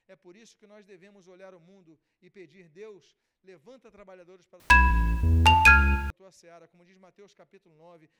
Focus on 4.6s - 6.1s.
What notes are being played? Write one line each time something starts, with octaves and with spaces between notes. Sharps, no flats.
B1 B5 G#6 E7
A1
E2
A5 F7
C#2 F6 G#6 D#7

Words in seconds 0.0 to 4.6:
É por isso que nós devemos olhar o mundo e pedir: Deus, levanta trabalhadores para